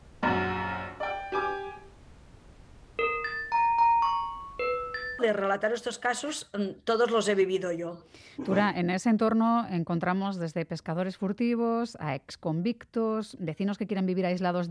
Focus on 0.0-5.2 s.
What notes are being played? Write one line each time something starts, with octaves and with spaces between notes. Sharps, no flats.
A#1 F#2 F#4 D5
D5 G5
G4 G#5 D6
A#4
A6
A#5
A#5
C#6
B4
A6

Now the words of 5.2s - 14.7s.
de relatar estos casos, mm, todos los he vivido yo. Tura, en ese entorno encontramos desde pescadores furtivos a exconvictos, vecinos que quieren vivir aislados